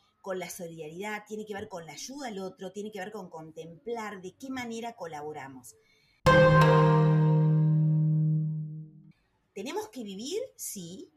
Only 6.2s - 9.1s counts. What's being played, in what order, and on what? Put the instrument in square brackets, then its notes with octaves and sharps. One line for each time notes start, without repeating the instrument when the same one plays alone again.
[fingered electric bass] D#3 G3 [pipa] C5
[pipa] A#3